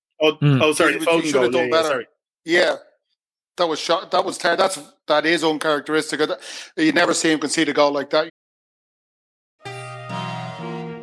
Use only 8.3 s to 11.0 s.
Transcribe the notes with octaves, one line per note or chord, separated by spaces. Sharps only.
B2 G4 D#5 F5
F#2 B2 E3 F#3
E3 A#3 F4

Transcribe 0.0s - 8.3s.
Oh, mm. oh sorry, the Foden goal. done yeah, better. Yeah, sorry. yeah, that was shot. That was ter- that's that is uncharacteristic. You never see him concede a goal like that.